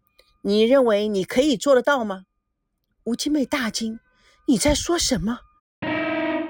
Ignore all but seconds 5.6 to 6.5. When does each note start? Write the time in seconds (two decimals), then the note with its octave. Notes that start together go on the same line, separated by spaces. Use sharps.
5.84 D#4 E4